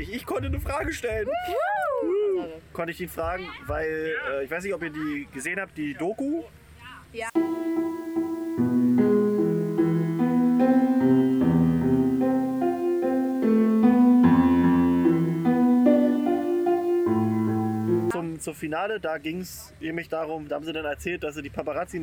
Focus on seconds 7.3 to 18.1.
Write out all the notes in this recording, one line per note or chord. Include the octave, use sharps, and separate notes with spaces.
E4
E4
E4
B2
G#3
E3
E3
B3
C4
C3
E2
C3
C4
F4
C4
A3
B3
F2
F2
E3
B3
D4
F4
F4
A2
A2
F3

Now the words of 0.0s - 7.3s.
Ich, ich konnte eine Frage stellen. Konnte ich ihn fragen, weil äh, ich weiß nicht, ob ihr die gesehen habt, die Doku Ja.